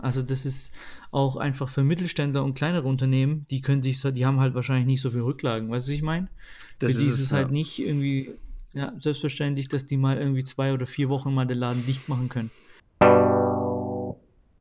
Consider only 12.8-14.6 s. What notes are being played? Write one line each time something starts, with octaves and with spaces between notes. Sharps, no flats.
G2 B2 G3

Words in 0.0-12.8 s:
Also das ist auch einfach für Mittelständler und kleinere Unternehmen, die können sich, die haben halt wahrscheinlich nicht so viel Rücklagen, weißt du, was ich meine? Für Das die ist ist es, halt ja. nicht irgendwie, ja, selbstverständlich, dass die mal irgendwie zwei oder vier Wochen mal den Laden dicht machen können.